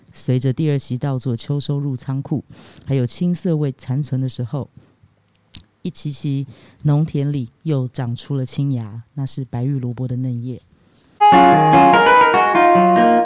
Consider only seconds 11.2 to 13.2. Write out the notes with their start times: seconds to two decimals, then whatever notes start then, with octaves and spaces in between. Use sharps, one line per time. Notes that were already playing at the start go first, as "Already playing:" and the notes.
Already playing: G#4
11.32 F#3 C#4 F4
11.52 D#3
11.73 F#3 C#4 F4
11.93 G#3 A#4
12.06 B4
12.14 D#4
12.21 A#4
12.34 G#3 F#4
12.55 D#4 F4
12.75 F#3
12.96 A#3 D#4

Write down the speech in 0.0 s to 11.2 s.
随着第二期稻作秋收入仓库，还有青色味残存的时候，一期期农田里又长出了青芽，那是白玉萝卜的嫩叶。